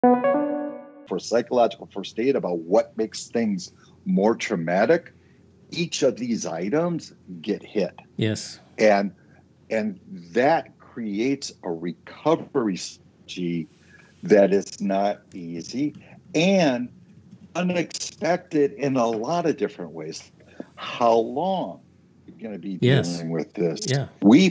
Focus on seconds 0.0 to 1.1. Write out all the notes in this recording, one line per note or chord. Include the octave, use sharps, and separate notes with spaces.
B3
B4
C#5
D4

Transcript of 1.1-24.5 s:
for psychological first aid about what makes things more traumatic, each of these items get hit. Yes. And and that creates a recovery strategy that is not easy and unexpected in a lot of different ways. How long? Going to be yes. dealing with this. Yeah. We